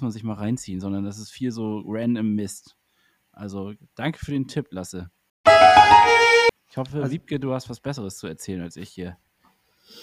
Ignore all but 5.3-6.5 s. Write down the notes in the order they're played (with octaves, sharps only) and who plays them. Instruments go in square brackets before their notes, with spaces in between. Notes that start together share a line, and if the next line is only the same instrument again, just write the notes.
[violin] G#4 [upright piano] E5
[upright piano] F#5
G#5
A#5
[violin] A#4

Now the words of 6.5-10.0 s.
Ich hoffe, Also- Wiebke, du hast was Besseres zu erzählen als ich hier.